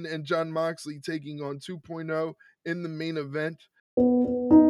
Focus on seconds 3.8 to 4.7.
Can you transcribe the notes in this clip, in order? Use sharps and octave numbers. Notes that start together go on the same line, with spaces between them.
B3
B3
D#4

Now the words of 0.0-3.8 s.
and Jon Moxley taking on 2.0 in the main event.